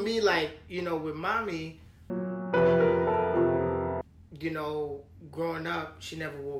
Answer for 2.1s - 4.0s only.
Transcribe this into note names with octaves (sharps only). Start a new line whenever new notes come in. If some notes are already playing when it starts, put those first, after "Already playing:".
Already playing: A#2 F#3
F2 C3 F3 B4
A#4
A4
F2 C3 F3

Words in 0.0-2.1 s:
me, like, you know, with mommy,